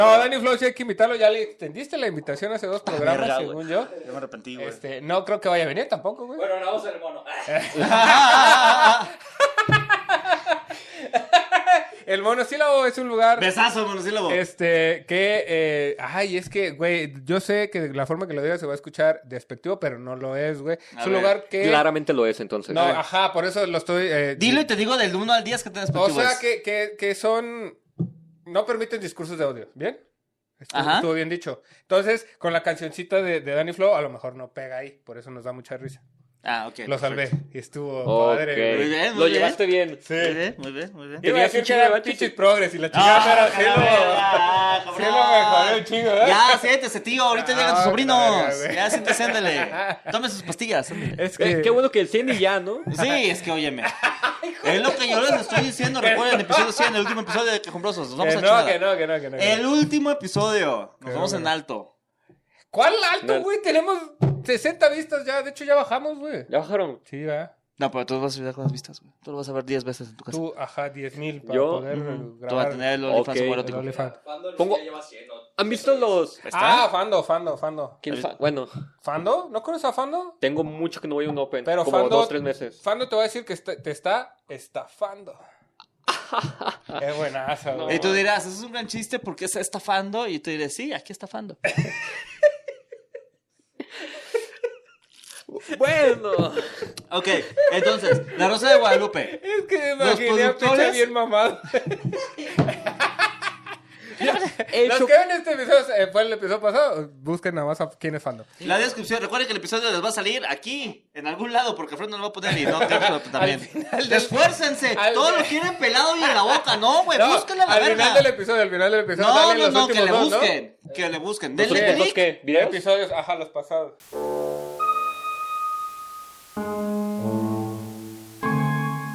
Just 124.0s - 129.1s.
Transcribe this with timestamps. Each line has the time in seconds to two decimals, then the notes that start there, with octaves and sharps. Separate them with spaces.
124.13 D2
124.80 D#6
126.57 G#3
127.19 A2
128.43 D3 D#3 A3 C4 G#5 C6 C#6